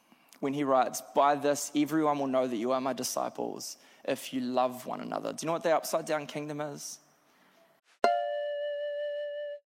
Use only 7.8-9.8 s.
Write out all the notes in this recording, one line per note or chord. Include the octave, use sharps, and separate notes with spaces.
D5 F5